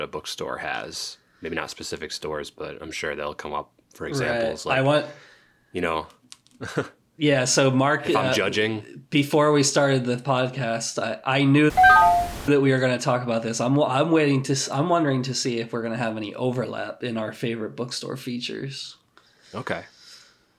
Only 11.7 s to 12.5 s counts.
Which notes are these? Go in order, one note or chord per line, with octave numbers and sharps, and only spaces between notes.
F#5
G6
D#6
A5
F5